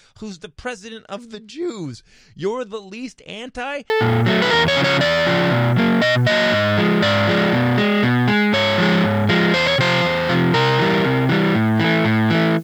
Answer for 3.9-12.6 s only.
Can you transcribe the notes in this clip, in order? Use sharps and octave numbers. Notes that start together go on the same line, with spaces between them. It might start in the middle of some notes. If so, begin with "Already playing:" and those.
Already playing: A4
A#2
F#3 A3
B4
E2 A#4
C#5
C#3 F3
C#5
E2 D5
C#3 F3
B2
F#3 A#3
B2 D#5
F#3 A#3 D#5
G#2
F3 G#3
G#2 D5
F3 G#3
B2
G#3
B2
G#3
G#2 C#5
F3 G#3
G#2
F3 G#3
E2 C5
C#5
C3 F3 C5
E2
C3 F3
C3 A#4
E3 G3
C3
E3 G3
A2
E3 A3
A2
E3 A3